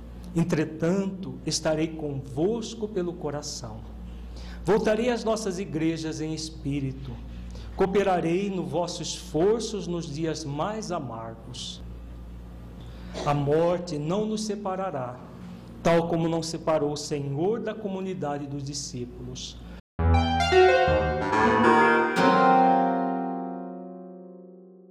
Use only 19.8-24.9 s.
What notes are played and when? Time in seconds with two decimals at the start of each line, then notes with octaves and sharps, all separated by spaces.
19.99 E2
20.14 G5
20.40 F5
20.52 F#4
20.68 C5
20.88 D#2
21.21 G2
21.32 A2
21.44 A#3 F5
21.64 D#3 F4 G4
21.81 C7 D7
22.16 F#3 C4 F4 G4 A#4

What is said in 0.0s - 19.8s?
Entretanto, estarei convosco pelo coração. Voltarei às nossas igrejas em espírito. Cooperarei no vossos esforços nos dias mais amargos. A morte não nos separará, tal como não separou o Senhor da comunidade dos discípulos.